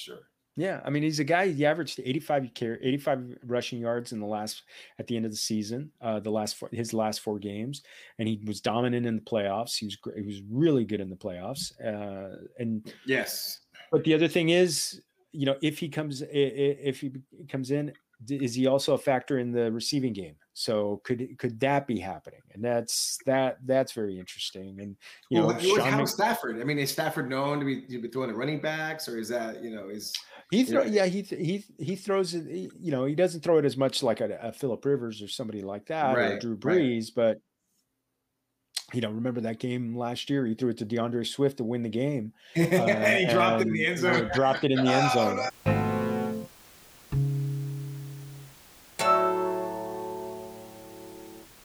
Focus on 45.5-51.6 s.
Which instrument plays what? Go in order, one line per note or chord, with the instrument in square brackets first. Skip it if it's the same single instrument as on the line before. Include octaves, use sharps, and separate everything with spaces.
[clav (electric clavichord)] G#1 [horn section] B2 [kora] F3 C4 [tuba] A3
[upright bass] C#3 D#4
[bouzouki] A2 F#3 A4 E5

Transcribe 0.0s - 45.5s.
sure. Yeah, I mean he's a guy. He averaged 85 carry, 85 rushing yards in the last at the end of the season. Uh, the last four, his last four games, and he was dominant in the playoffs. He was gr- he was really good in the playoffs. Uh, and Yes, but the other thing is, you know, if he comes if he comes in, is he also a factor in the receiving game? So could could that be happening? And that's that that's very interesting. And you know, well, Sean Mc- Stafford? I mean, is Stafford known to be, to be throwing the running backs, or is that you know is He throw, Yeah. yeah, he he he throws it. You know, he doesn't throw it as much like a, a Philip Rivers or somebody like that or Right, Drew right. Brees, but you know, remember that game last year? He threw it to D'Andre Swift to win the game. uh, he dropped it in the end zone? uh, dropped it in the end zone.